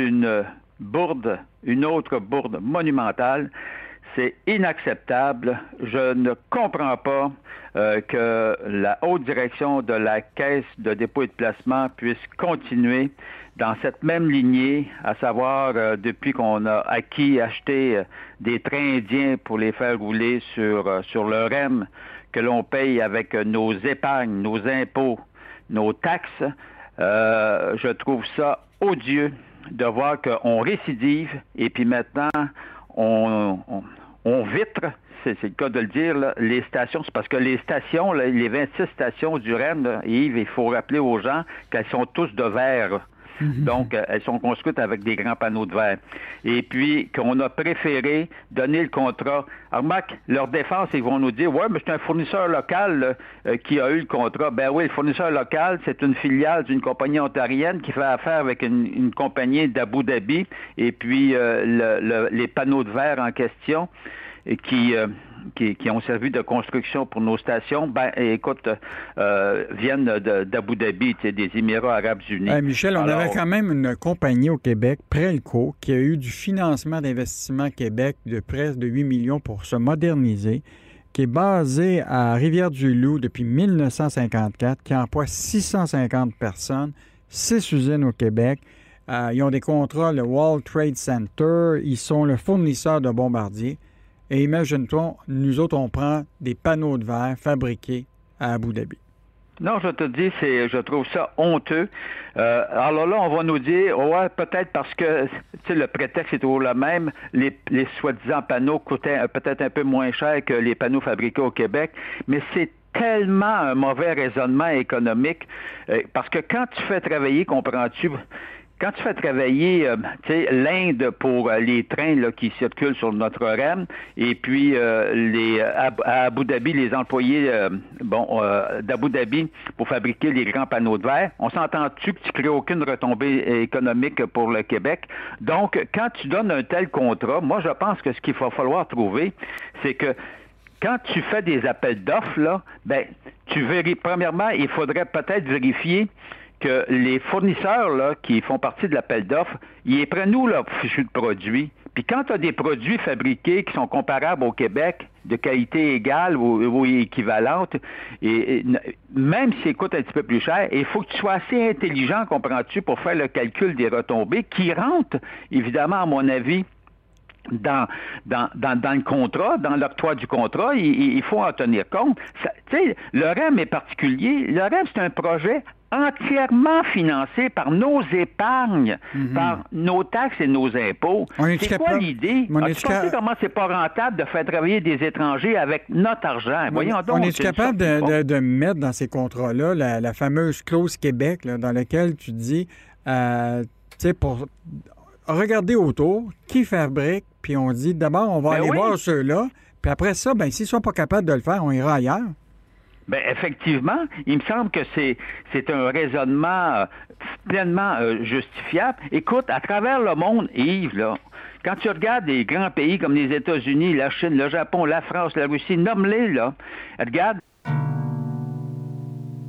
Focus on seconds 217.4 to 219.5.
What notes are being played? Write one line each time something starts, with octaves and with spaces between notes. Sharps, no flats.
B2 D3 A#3 B3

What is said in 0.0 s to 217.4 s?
une bourde, une autre bourde monumentale. C'est inacceptable. Je ne comprends pas euh, que la haute direction de la Caisse de dépôt et de placement puisse continuer dans cette même lignée, à savoir euh, depuis qu'on a acquis, acheté euh, des trains indiens pour les faire rouler sur, sur le REM, que l'on paye avec nos épargnes, nos impôts, nos taxes, je trouve ça odieux de voir qu'on récidive et puis maintenant on, on vitre, c'est le cas de le dire, les stations. C'est parce que les stations, là, les 26 stations du là, Yves, il faut rappeler aux gens qu'elles sont tous de verre. Donc, euh, elles sont construites avec des grands panneaux de verre. Et puis, qu'on a préféré donner le contrat. Alors, leur défense, ils vont nous dire, ouais, mais c'est un fournisseur local là, euh, qui a eu le contrat. Ben oui, le fournisseur local, c'est une filiale d'une compagnie ontarienne qui fait affaire avec une, une compagnie d'Abu Dhabi. Et puis, euh, le- le- les panneaux de verre en question qui, euh, qui, qui ont servi de construction pour nos stations, ben écoute, euh, viennent d'Abu Dhabi, des Émirats arabes unis. Michel, on Alors, avait quand même une compagnie au Québec, Prelco, qui a eu du financement d'investissement Québec de près de 8 millions pour se moderniser, qui est basée à Rivière-du-Loup depuis 1954, qui emploie 650 personnes, six usines au Québec. Euh, ils ont des contrats, le World Trade Center, ils sont le fournisseur de bombardiers. Et imagine-toi, nous autres, on prend des panneaux de verre fabriqués à Abu Dhabi. Non, je te dis, c'est, je trouve ça honteux. Euh, alors là, on va nous dire, ouais, peut-être parce que, le prétexte est toujours le même. Les, les soi-disant panneaux coûtaient euh, peut-être un peu moins cher que les panneaux fabriqués au Québec, mais c'est tellement un mauvais raisonnement économique euh, parce que quand tu fais travailler, comprends-tu? Quand tu fais travailler euh, l'Inde pour euh, les trains là, qui circulent sur notre REM, et puis euh, les à, à Abu Dhabi, les employés euh, bon euh, d'Abu Dhabi pour fabriquer les grands panneaux de verre, on s'entend-tu que tu crées aucune retombée économique pour le Québec? Donc, quand tu donnes un tel contrat, moi je pense que ce qu'il va falloir trouver, c'est que quand tu fais des appels d'offres, là, ben, tu vérifies, premièrement, il faudrait peut-être vérifier que les fournisseurs là, qui font partie de l'appel d'offres, ils prennent nous leur fichu de produits? Puis quand tu as des produits fabriqués qui sont comparables au Québec, de qualité égale ou, équivalente, et, même s'ils coûtent un petit peu plus cher, il faut que tu sois assez intelligent, comprends-tu, pour faire le calcul des retombées qui rentrent, évidemment, à mon avis, dans, dans, dans, dans le contrat, dans l'octroi du contrat, il, faut en tenir compte. Ça- le REM est particulier. Le REM, c'est un projet entièrement financé par nos épargnes, par nos taxes et nos impôts. C'est quoi capable- l'idée? on As-tu ca- comment c'est pas rentable de faire travailler des étrangers avec notre argent? Voyons donc. on est capable de, de- de mettre dans ces contrats-là la, la fameuse clause Québec, là, dans laquelle tu dis, euh, tu sais, pour regarder autour, qui fabrique, puis on dit d'abord, on va Ben aller oui. voir ceux-là, puis après ça, ben, s'ils sont pas capables de le faire, on ira ailleurs. Ben effectivement, il me semble que c'est c'est un raisonnement euh, pleinement euh, justifiable. Écoute, à travers le monde, Yves, là, quand tu regardes des grands pays comme les États-Unis, la Chine, le Japon, la France, la Russie, nomme-les, là. Regarde,